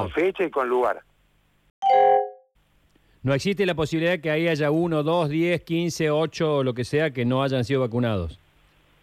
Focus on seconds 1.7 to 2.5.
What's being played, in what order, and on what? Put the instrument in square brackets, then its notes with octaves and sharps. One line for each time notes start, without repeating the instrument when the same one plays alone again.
[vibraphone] G5
F#5
C5
G#4